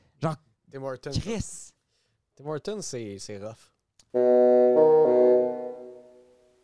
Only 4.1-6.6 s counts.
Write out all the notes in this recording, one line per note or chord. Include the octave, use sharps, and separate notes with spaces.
B2
D#3
B2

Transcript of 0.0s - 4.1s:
Genre. Chris. Tim Hortons, c'est rough.